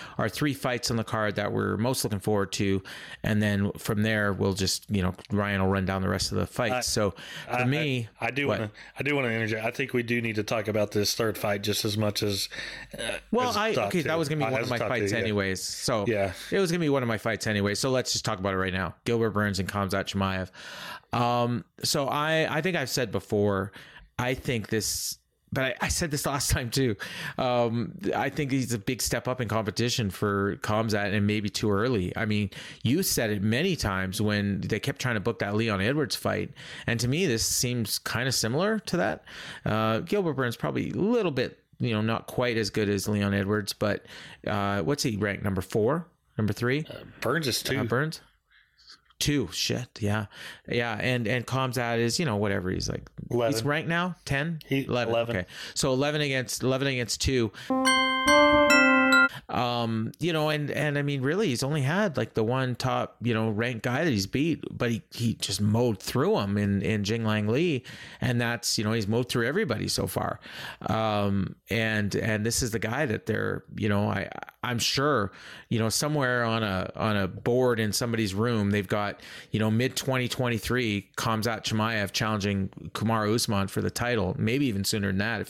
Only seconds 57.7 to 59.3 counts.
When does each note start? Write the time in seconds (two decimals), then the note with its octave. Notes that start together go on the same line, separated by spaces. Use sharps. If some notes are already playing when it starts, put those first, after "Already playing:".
Already playing: C4
57.85 C6 G6 C7 G7
58.28 D4 C6 G6 C7 G7
58.70 C4 F6 B6 E7
59.12 F6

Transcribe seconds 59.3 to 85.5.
Um, you know, and and I mean really he's only had like the one top, you know, ranked guy that he's beat, but he, he just mowed through him in, in Jingliang Li. And that's, you know, he's mowed through everybody so far. Um and and this is the guy that they're, you know, I I'm sure, you know, somewhere on a on a board in somebody's room, they've got, you know, mid 2023 Khamzat Chimaev challenging Kamaru Usman for the title, maybe even sooner than that if